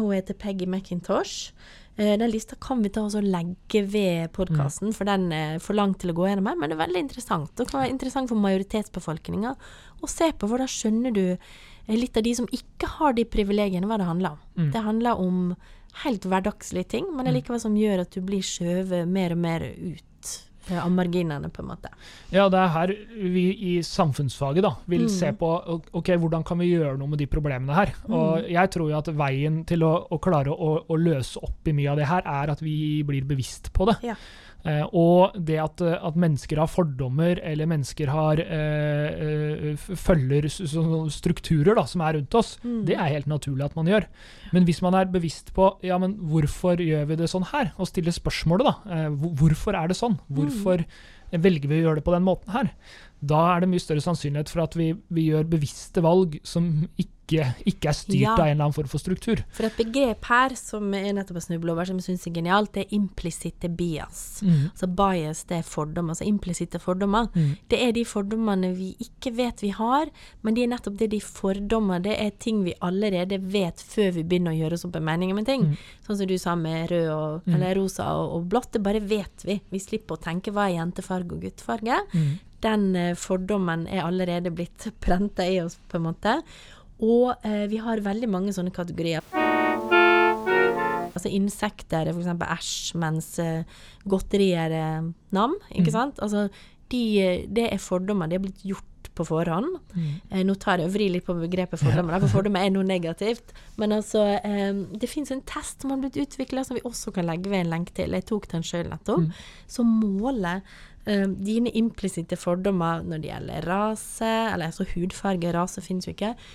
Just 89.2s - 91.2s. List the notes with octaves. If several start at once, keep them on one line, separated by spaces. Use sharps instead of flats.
A#2 A3 D#4 F#4
A2 A3 F4 A4
C#3 F3 A#3 F#4 A#4
F4 A4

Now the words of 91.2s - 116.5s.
Altså insekter er f.eks. æsj, mens eh, godterier er nam. Ikke mm. sant? Altså, de, eh, det er fordommer. De er blitt gjort på forhånd. Mm. Eh, nå tar jeg og vrir litt på begrepet fordommer, for fordommer er noe negativt. Men altså, eh, det fins en test som har blitt utvikla, som vi også kan legge ved en lenke til. Jeg tok den sjøl nettopp. Mm. Som måler eh, dine implisitte fordommer når det gjelder rase, eller altså hudfarge, rase finnes jo ikke.